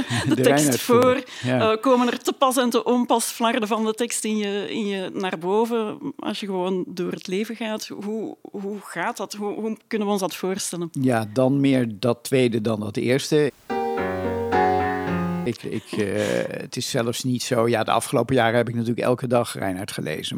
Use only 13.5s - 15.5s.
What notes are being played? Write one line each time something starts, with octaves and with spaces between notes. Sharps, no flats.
A#3 G4
F#2
A#3
F#2 F#4 G#4
F#2
F3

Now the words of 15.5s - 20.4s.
Ik, ik, uh, het is zelfs niet zo. Ja, de afgelopen jaren heb ik natuurlijk elke dag Reinhard gelezen.